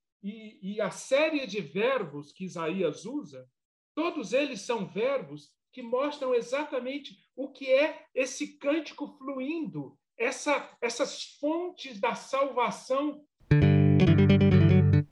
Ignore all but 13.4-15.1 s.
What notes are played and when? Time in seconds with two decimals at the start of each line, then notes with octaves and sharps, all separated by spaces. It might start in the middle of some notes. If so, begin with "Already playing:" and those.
13.51 D3
13.62 G2 D3
14.01 F#3
14.07 G2 D3 E3
14.18 G3
14.30 G3
14.41 G3
14.51 G2 D3 F#3
14.61 E3
14.70 F#3
14.93 D3